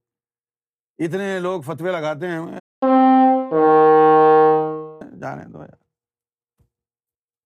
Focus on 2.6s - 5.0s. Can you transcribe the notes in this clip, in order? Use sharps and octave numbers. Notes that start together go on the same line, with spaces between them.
C4
D#3